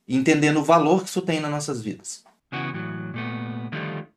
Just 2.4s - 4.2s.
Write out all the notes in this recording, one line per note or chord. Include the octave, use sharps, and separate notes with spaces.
C#3 E3 B3 F#4
A2 E3 F#3
A#2 A3 B3
D3 D#3 F3 G3 A3 F4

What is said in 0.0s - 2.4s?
entendendo o valor que isso tem nas nossas vidas.